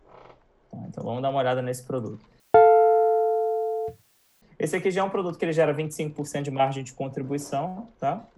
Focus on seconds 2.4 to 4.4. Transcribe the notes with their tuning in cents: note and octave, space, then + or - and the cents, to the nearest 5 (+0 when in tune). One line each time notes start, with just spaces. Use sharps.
A4 +0 F5 +0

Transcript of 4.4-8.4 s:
Esse aqui já é um produto que ele gera 25% de margem de contribuição, tá?